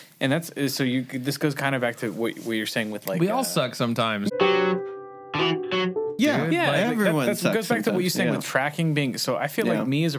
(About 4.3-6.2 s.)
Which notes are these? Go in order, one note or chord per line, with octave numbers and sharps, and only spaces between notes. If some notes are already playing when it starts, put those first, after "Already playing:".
Already playing: B4 C5
F#3 G4
D3
E3 F#4
F#3
A4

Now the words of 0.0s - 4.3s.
and that's so you this goes kind of back to what, what you're saying with like we all uh, suck sometimes.